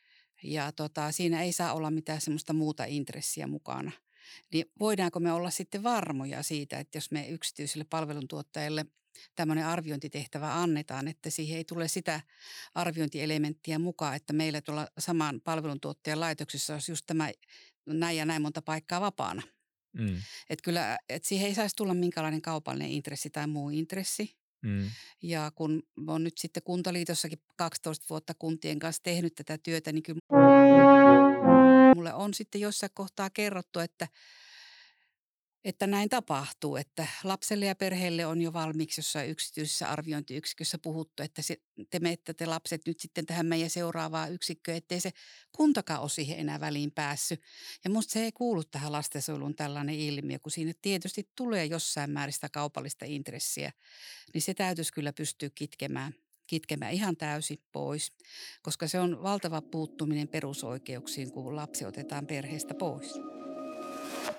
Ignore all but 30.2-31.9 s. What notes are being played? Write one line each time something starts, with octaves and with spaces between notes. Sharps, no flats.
C3 E3 C#4
C3 E3
B2
A2 F3 C4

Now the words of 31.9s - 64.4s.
mulle on sitten jossain kohtaa kerrottu, että– että näin tapahtuu, että lapselle ja perheelle on jo valmiiksi jossain yksityisessä arviointiyksikössä puhuttu, että se, te lapset nyt sitten tähän meidän seuraavaan yksikköön, ettei se kuntakaan ole siihen enää väliin päässyt. Ja musta se ei kuulu tähän lastensuojeluun tällainen ilmiö, kun siinä tietysti tulee jossain määrin sitä kaupallista intressiä, niin se täytyisi kyllä pystyä kitkemään kitkemään ihan täysin pois, koska se on valtava puuttuminen perusoikeuksiin, kun lapsi otetaan perheestä pois.